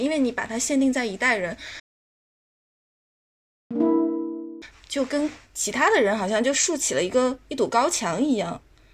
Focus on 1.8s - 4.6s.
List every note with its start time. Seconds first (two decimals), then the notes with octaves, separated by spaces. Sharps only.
3.71 A#3
3.75 D4
3.80 E4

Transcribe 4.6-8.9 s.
就跟其他的人好像就竖起了一个一堵高墙一样。